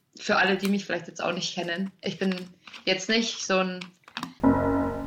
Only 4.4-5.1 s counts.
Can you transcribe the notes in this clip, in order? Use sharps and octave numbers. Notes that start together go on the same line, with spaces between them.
F#1